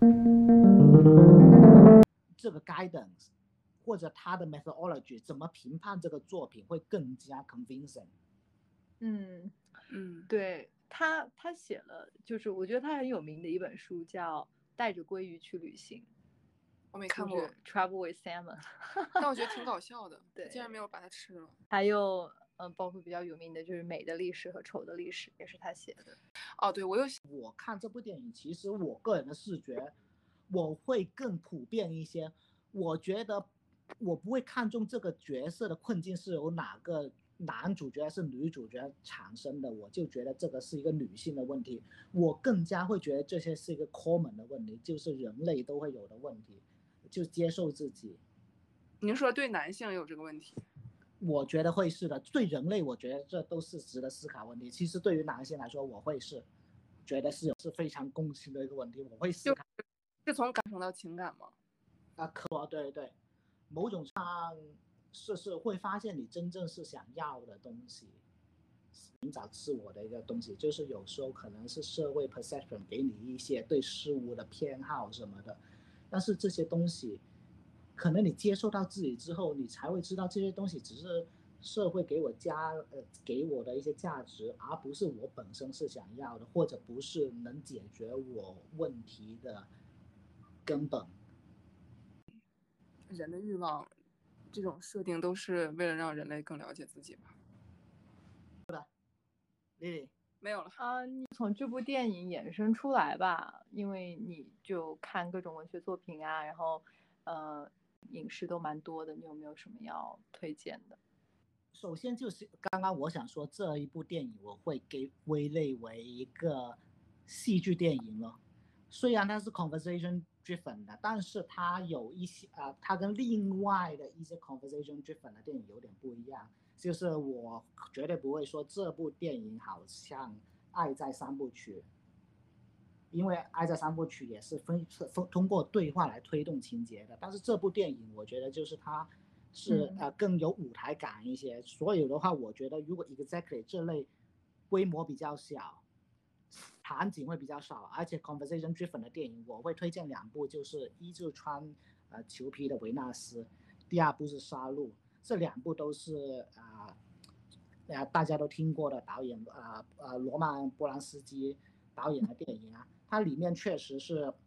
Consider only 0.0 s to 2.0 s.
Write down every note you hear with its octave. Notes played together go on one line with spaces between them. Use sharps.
A#3
A#3
A#3
G3
D3
D#3
D#3
F3
G3
C4
A#3
A3
G3
A3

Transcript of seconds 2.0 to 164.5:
这个 guidance 或者他的 methodology 怎么评判这个作品会更加 convincing。嗯嗯，对他，他写了，就是我觉得他很有名的一本书叫《带着鲑鱼去旅行》，我没看过《Travel with Salmon》，但我觉得挺搞 笑的。对，竟然没有把它吃了。还有，嗯，包括比较有名的就是《美的历史》和《丑的历史》，也是他写的。哦，对，我有我看这部电影，其实我个人的视觉，我会更普遍一些。我觉得我不会看重这个角色的困境是由哪个。男主角还是女主角产生的，我就觉得这个是一个女性的问题。我更加会觉得这些是一个 common 的问题，就是人类都会有的问题，就接受自己。您说对男性有这个问题？我觉得会是的。对人类，我觉得这都是值得思考问题。其实对于男性来说，我会是觉得是有是非常共性的一个问题。我会思考，是从感受到情感吗？啊，可对对，某种上。是是会发现你真正是想要的东西，寻找自我的一个东西，就是有时候可能是社会 perception 给你一些对事物的偏好什么的，但是这些东西，可能你接受到自己之后，你才会知道这些东西只是社会给我加呃给我的一些价值，而不是我本身是想要的，或者不是能解决我问题的根本。人的欲望。这种设定都是为了让人类更了解自己吧？是的，丽丽没有了啊！你从这部电影衍生出来吧，因为你就看各种文学作品啊，然后呃，影视都蛮多的。你有没有什么要推荐的？首先就是刚刚我想说，这一部电影我会给归类为一个戏剧电影了，虽然它是 conversation。Driven 的，但是它有一些啊，它跟另外的一些 conversation driven 的电影有点不一样，就是我绝对不会说这部电影好像《爱在三部曲》，因为《爱在三部曲》也是分分通过对话来推动情节的。但是这部电影，我觉得就是它是呃更有舞台感一些。所以的话，我觉得如果 Exactly 这类 规模比较小，场景会比较少，而且 conversation driven 的电影，我会推荐两部，就是一就穿 呃裘皮的维纳斯，第二部是杀戮，这两部都是啊。呃，大家都听过的导演，呃呃，罗曼波兰斯基导演的电影啊，它里面确实是